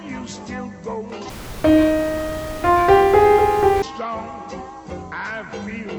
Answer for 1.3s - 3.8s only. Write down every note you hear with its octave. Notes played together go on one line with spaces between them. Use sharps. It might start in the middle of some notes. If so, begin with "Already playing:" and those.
D#4
F4
G4
G#4
G#4
G4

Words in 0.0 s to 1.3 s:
you still going